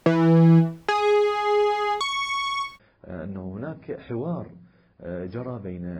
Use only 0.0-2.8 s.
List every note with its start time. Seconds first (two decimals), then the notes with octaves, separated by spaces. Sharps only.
0.06 E3
0.88 G#4
2.01 C#6